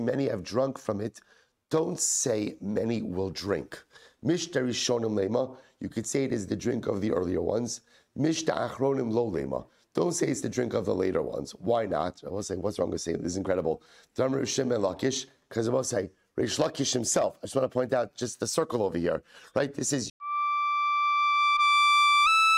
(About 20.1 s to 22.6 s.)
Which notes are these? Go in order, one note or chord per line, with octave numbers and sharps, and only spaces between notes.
D6
D6
E6